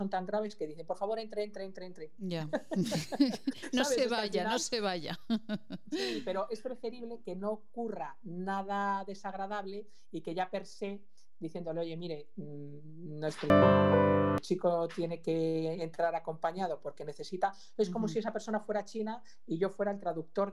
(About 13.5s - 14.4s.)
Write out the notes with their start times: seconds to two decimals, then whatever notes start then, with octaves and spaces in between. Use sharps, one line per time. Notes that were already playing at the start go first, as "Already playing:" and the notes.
Already playing: G2 D3 G3 C5 D5 E5
13.62 G2 D3 G3 C5
13.92 B4